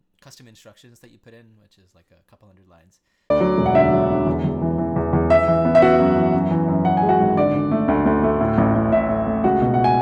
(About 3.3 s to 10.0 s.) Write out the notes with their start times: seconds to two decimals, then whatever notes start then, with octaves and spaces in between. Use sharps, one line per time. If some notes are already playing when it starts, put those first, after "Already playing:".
Already playing: D2 D5
3.41 F#3
3.58 E1
3.66 F#5
3.75 D3 E5
3.92 F#3
4.10 D3
4.27 E2
4.45 E2
4.62 E3
4.78 E3
4.96 E2
5.13 E2
5.30 E3 E5
5.48 E3
5.65 B3
5.75 E5
5.82 B3 F#4 F#5
5.99 F#2
6.16 E3
6.34 F#2
6.51 E3
6.68 F#2
6.85 E3 F#5
6.97 G#5
7.02 G#3
7.09 F#4 F#5
7.20 G#1
7.37 D3 D5
7.55 D3
7.71 A3
7.88 D2
8.06 D2
8.23 A3
8.41 A2
8.58 A1
8.75 A2
8.92 A2 E5
9.09 A2
9.27 A3
9.44 C#2 F#4 F#5
9.62 B2
9.74 F#5
9.84 G#5